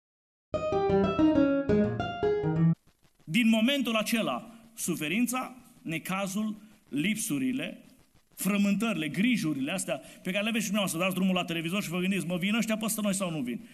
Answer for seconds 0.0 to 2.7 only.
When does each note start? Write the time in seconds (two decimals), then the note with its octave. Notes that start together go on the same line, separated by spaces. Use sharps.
0.54 D#5
0.72 G4
0.90 G3
1.04 E5
1.19 D#4
1.35 C#4
1.69 G#3
1.84 A#2
2.00 F5
2.23 G#4
2.43 D#3
2.56 E3